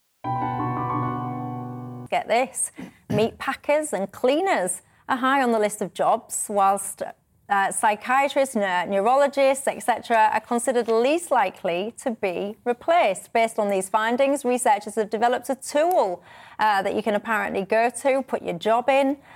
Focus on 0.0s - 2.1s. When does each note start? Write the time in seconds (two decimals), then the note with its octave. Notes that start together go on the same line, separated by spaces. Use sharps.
0.24 B2 G5 B5
0.35 B5
0.41 B2 F#5 A5
0.59 B2 A5 C#6
0.76 B2 B5 D6
0.90 A5 C#6
0.94 B2
1.03 F#5 A5